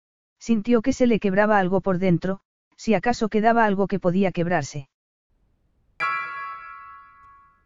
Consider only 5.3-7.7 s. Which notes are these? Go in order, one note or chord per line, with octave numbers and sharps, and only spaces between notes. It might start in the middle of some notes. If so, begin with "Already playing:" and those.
C#6 E6 F6 G#6 B6 D7